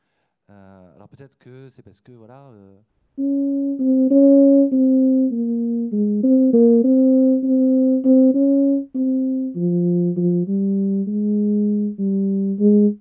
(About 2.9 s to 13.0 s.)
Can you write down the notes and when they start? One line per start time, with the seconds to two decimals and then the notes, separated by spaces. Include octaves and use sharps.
3.19 C#4
3.80 C4
4.11 C#4
4.72 C4
5.32 A#3
5.92 G#3
6.23 C4
6.53 A#3
6.84 C4
7.44 C4
8.04 C4
8.35 C#4
8.95 C4
9.56 F3
10.16 F3
10.48 G3
11.07 G#3
11.98 G3
12.60 G#3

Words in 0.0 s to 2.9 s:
Euh, alors peut-être que c'est parce que voilà,